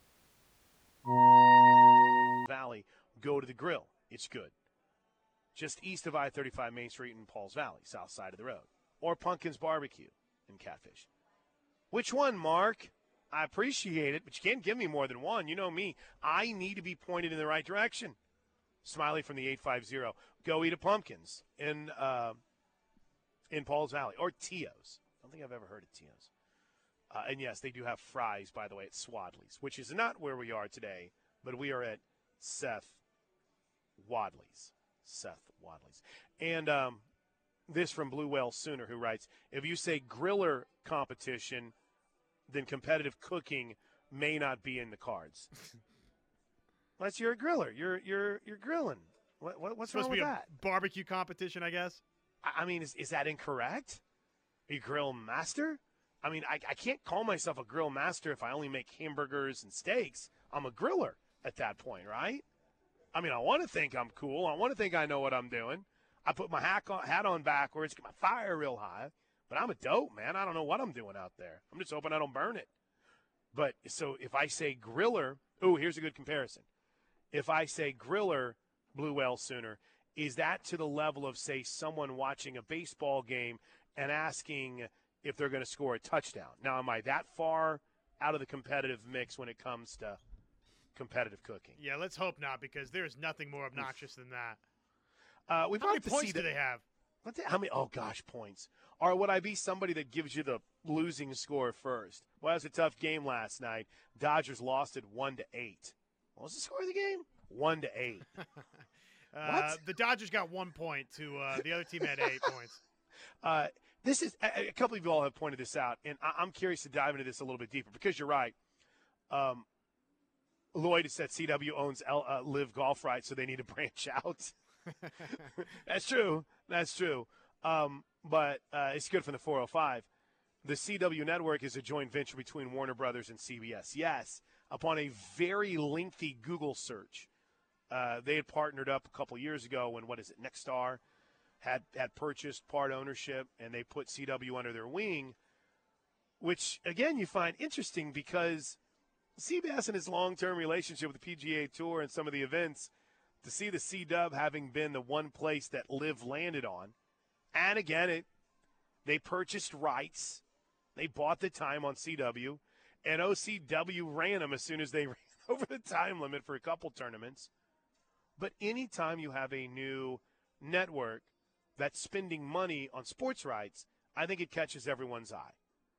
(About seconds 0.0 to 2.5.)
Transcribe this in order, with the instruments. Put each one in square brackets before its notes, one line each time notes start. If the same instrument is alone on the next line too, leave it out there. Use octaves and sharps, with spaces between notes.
[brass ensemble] B2 A#5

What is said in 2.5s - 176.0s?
Valley, go to the grill. It's good. Just east of I 35 Main Street in Pauls Valley, south side of the road. Or Pumpkins Barbecue in Catfish. Which one, Mark? I appreciate it, but you can't give me more than one. You know me. I need to be pointed in the right direction. Smiley from the 850. Go eat a Pumpkins in, uh, in Pauls Valley. Or Tio's. I don't think I've ever heard of Tio's. Uh, and yes, they do have fries, by the way, at Swadley's, which is not where we are today, but we are at Seth Wadley's. Seth Wadley's. And um, this from Blue Whale Sooner, who writes If you say griller competition, then competitive cooking may not be in the cards. Unless you're a griller. You're, you're, you're grilling. What, what, what's supposed wrong to with be that? barbecue competition, I guess. I mean, is, is that incorrect? a grill master? I mean, I, I can't call myself a grill master if I only make hamburgers and steaks. I'm a griller at that point, right? I mean, I want to think I'm cool. I want to think I know what I'm doing. I put my hat on, hat on backwards, get my fire real high, but I'm a dope, man. I don't know what I'm doing out there. I'm just hoping I don't burn it. But so if I say griller, oh, here's a good comparison. If I say griller, blue whale sooner, is that to the level of, say, someone watching a baseball game and asking if they're going to score a touchdown. Now, am I that far out of the competitive mix when it comes to competitive cooking? Yeah, let's hope not, because there's nothing more obnoxious than that. Uh, we've How many points do they have? How many? Oh gosh, points. Or would I be somebody that gives you the losing score first? Well, it was a tough game last night. Dodgers lost it one to eight. What was the score of the game? One to eight. uh, the Dodgers got one point. To uh, the other team had eight points. Uh, this is a, couple of you all have pointed this out, and I, am curious to dive into this a little bit deeper because you're right. Um, Lloyd said CW owns L, uh, LIV Golf rights, so they need to branch out. That's true. That's true. Um, but uh, it's good from the 405. The CW network is a joint venture between Warner Brothers and CBS. Yes, upon a very lengthy Google search, uh, they had partnered up a couple years ago when what is it, Nexstar had had purchased part ownership and they put CW under their wing, which again you find interesting because Seabass and his long-term relationship with the PGA Tour and some of the events, to see the C Dub having been the one place that LIV landed on, and again it they purchased rights, they bought the time on CW, and OCW ran them as soon as they ran over the time limit for a couple tournaments. But anytime you have a new network that's spending money on sports rights, I think it catches everyone's eye.